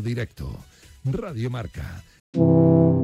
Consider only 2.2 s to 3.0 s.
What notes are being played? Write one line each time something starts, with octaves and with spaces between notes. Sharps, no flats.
G2 C3 E3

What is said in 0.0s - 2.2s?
directo. Radio Marca,